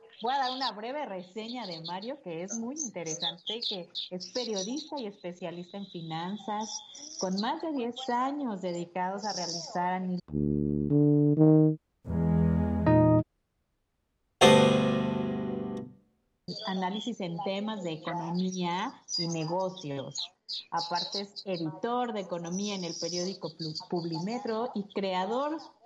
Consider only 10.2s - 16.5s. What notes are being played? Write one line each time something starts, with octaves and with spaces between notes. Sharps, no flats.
D2
D3
D#3
E2 G#3
A#2 D#4 D#5
D2 G2 B2 D4 C5 A5